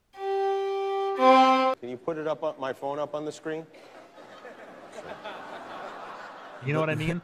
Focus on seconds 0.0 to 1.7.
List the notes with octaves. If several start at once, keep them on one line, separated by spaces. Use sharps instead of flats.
G4
C4